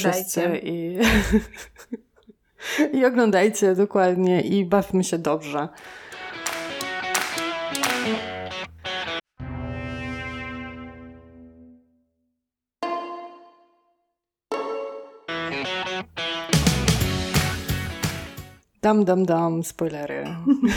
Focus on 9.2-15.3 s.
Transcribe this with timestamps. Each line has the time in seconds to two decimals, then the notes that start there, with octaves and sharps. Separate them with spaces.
9.40 A#1 E2 C3 B3 C4
12.83 F4
14.52 A4 C#5